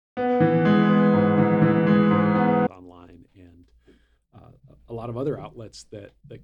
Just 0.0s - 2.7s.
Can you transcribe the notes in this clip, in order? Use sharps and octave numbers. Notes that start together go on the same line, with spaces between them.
B3
E3
G#3
B3
G#2
E3
E3
G#3
G#2
B3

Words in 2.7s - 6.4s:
Online, and uh, a lot of other outlets that, that